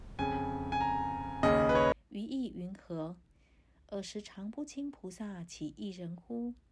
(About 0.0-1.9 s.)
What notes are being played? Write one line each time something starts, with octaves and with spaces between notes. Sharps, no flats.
F2 C#3 G#5
G#5
A#5
D#2 C#3 D#5
B4
C#5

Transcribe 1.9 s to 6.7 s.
于意云何？尔时常不清菩萨其一人乎？